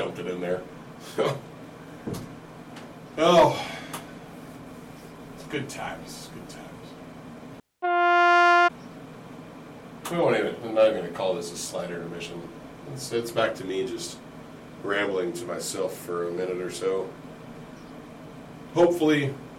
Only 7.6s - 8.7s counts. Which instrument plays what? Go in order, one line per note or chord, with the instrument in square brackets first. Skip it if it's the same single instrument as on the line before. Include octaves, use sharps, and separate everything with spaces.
[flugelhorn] F4